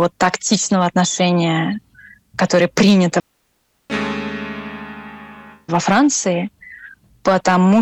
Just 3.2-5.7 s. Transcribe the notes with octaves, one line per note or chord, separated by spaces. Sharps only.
D#2 G#3 A3 C#4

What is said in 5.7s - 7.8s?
во Франции, потому